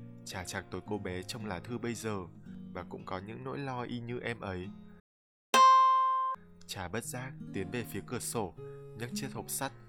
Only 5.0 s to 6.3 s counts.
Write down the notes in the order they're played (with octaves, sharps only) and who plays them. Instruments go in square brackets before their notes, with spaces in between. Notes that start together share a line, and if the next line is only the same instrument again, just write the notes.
[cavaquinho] C5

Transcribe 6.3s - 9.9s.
Trà bất giác tiến về phía cửa sổ, nhấc chiếc hộp sắt